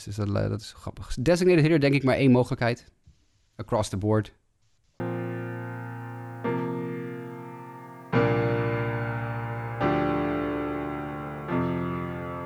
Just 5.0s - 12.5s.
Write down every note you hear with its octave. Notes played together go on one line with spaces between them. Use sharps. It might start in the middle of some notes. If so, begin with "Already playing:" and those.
Already playing: A#2 F3 C4
C3 F3 A#3
C2 A#2 F3 A#3 D4
D2 D3 F3 D4 G4
F2 C3 F3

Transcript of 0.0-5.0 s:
Dus dat, eh, dat is grappig. Designated hitter denk ik maar één mogelijkheid. Across the board.